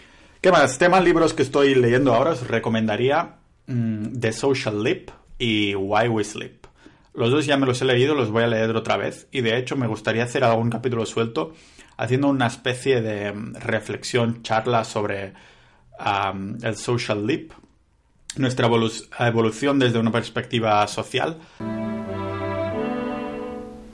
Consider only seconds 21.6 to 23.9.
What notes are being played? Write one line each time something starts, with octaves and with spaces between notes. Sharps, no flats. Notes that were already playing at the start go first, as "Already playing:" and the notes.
Already playing: A2 G3 E4
G2 G3 E4
D2 D3 B3